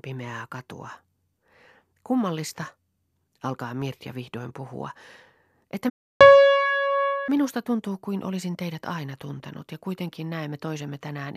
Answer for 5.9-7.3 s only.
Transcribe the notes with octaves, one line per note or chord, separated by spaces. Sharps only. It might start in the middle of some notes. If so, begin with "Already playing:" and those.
C#5